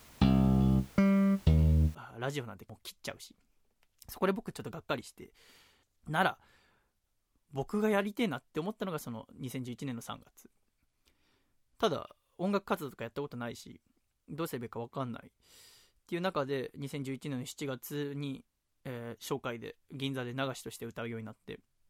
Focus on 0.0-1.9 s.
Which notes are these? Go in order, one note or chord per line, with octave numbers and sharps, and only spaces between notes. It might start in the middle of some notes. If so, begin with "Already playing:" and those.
C2
G3
D#2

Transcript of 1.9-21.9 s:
ラジオなんてもう切っちゃうし。そこで僕ちょっとがっかりして、なら、僕がやりてえなって思ったのがその2011年の3月。ただ、音楽活動とかやったことないし、どうすればいいかわかんない。っ ていう中で、2011年の7月に、えー紹介で、銀座で流しとして歌うようになって、